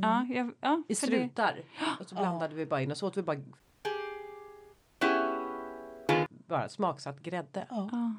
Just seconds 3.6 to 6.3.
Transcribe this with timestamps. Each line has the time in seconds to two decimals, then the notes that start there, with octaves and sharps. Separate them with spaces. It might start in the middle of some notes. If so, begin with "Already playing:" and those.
3.85 G4 G#4
5.01 B3 C#4 E4 G4 G#4
6.09 D3 D#3 B3 F4 G#4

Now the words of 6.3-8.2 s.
bara smaksatt grädde.